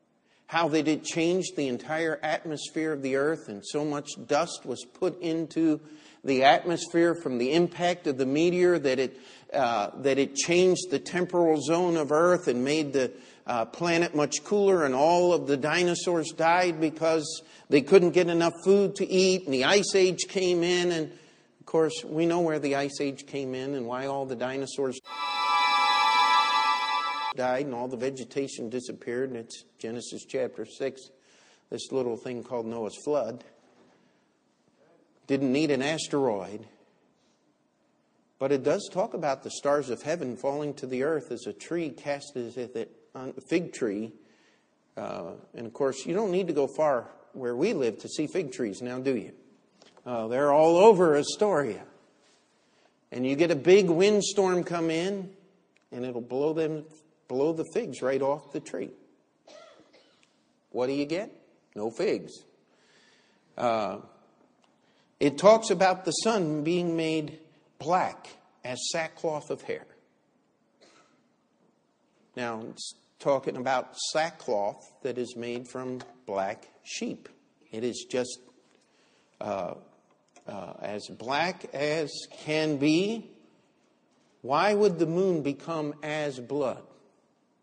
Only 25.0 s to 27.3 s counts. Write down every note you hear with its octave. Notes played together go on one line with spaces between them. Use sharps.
G#5 A5 B5 D6 E6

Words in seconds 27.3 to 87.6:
died and all the vegetation disappeared, and it's Genesis chapter 6, this little thing called Noah's flood. Didn't need an asteroid. But it does talk about the stars of heaven falling to the earth as a tree cast as if it, a fig tree. Uh, and of course, you don't need to go far where we live to see fig trees now, do you? Uh, they're all over Astoria and you get a big windstorm come in, and it'll blow them, blow the figs right off the tree. What do you get? No figs. Uh, it talks about the sun being made black as sackcloth of hair. Now, it's talking about sackcloth that is made from black sheep. It is just uh, uh, as black as can be, why would the moon become as blood?